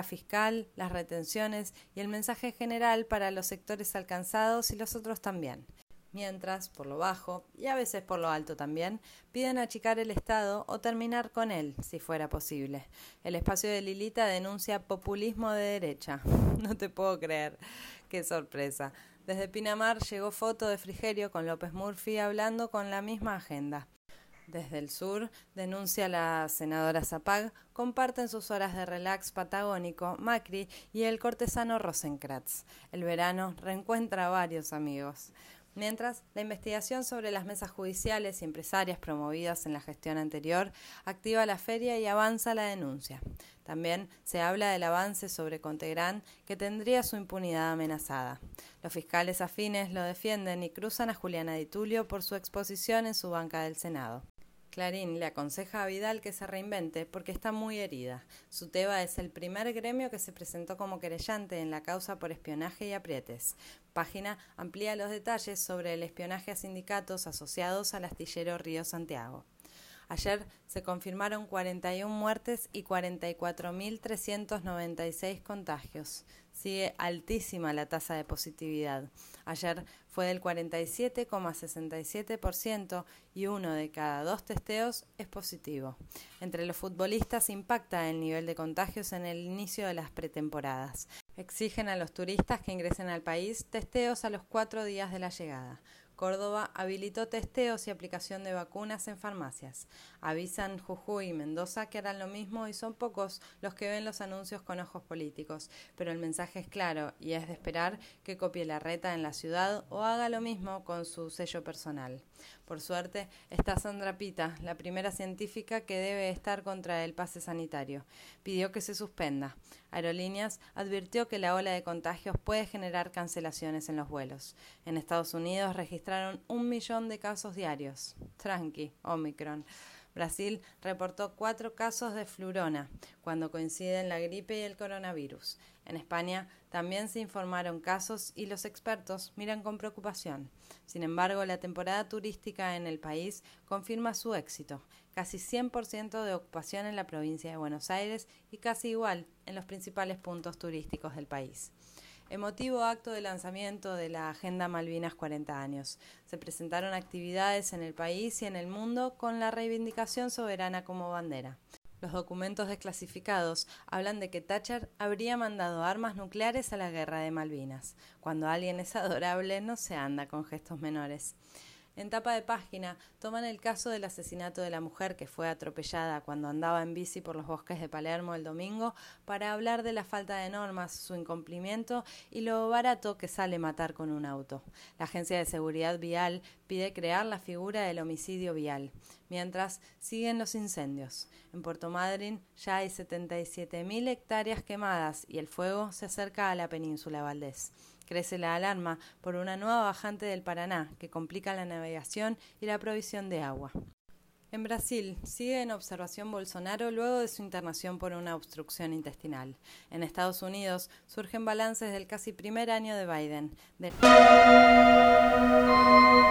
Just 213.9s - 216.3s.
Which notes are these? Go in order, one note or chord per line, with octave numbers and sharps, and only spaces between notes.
B3 D#5 F5
C6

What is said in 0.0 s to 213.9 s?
fiscal, las retenciones y el mensaje general para los sectores alcanzados y los otros también. Mientras, por lo bajo, y a veces por lo alto también, piden achicar el Estado o terminar con él, si fuera posible. El espacio de Lilita denuncia populismo de derecha. No te puedo creer. Qué sorpresa. Desde Pinamar llegó foto de Frigerio con López Murphy hablando con la misma agenda. Desde el sur, denuncia la senadora Zapag, comparten sus horas de relax patagónico Macri y el cortesano Rosenkratz. El verano reencuentra a varios amigos. Mientras, la investigación sobre las mesas judiciales y empresarias promovidas en la gestión anterior activa la feria y avanza la denuncia. También se habla del avance sobre Contegrán que tendría su impunidad amenazada. Los fiscales afines lo defienden y cruzan a Juliana Di Tulio por su exposición en su banca del Senado. Clarín le aconseja a Vidal que se reinvente porque está muy herida. Su Teba es el primer gremio que se presentó como querellante en la causa por espionaje y aprietes. Página amplía los detalles sobre el espionaje a sindicatos asociados al astillero Río Santiago. Ayer se confirmaron 41 muertes y 44.396 contagios. Sigue altísima la tasa de positividad. Ayer fue del 47,67% y uno de cada dos testeos es positivo. Entre los futbolistas impacta el nivel de contagios en el inicio de las pretemporadas. Exigen a los turistas que ingresen al país testeos a los cuatro días de la llegada. Córdoba habilitó testeos y aplicación de vacunas en farmacias. Avisan Jujuy y Mendoza que harán lo mismo y son pocos los que ven los anuncios con ojos políticos, pero el mensaje es claro y es de esperar que copie la reta en la ciudad o haga lo mismo con su sello personal. Por suerte, está Sandra Pita, la primera científica que debe estar contra el pase sanitario. Pidió que se suspenda. Aerolíneas advirtió que la ola de contagios puede generar cancelaciones en los vuelos. En Estados Unidos un millón de casos diarios. Tranqui, Omicron. Brasil reportó cuatro casos de flurona, cuando coinciden la gripe y el coronavirus. En España también se informaron casos y los expertos miran con preocupación. Sin embargo, la temporada turística en el país confirma su éxito, casi 100% de ocupación en la provincia de Buenos Aires y casi igual en los principales puntos turísticos del país emotivo acto de lanzamiento de la Agenda Malvinas 40 años. Se presentaron actividades en el país y en el mundo con la reivindicación soberana como bandera. Los documentos desclasificados hablan de que Thatcher habría mandado armas nucleares a la guerra de Malvinas. Cuando alguien es adorable no se anda con gestos menores. En tapa de página toman el caso del asesinato de la mujer que fue atropellada cuando andaba en bici por los bosques de Palermo el domingo para hablar de la falta de normas, su incumplimiento y lo barato que sale matar con un auto. La Agencia de Seguridad Vial pide crear la figura del homicidio vial, mientras siguen los incendios. En Puerto Madryn ya hay 77.000 hectáreas quemadas y el fuego se acerca a la península Valdés. Crece la alarma por una nueva bajante del Paraná que complica la navegación y la provisión de agua. En Brasil sigue en observación Bolsonaro luego de su internación por una obstrucción intestinal. En Estados Unidos surgen balances del casi primer año de Biden, de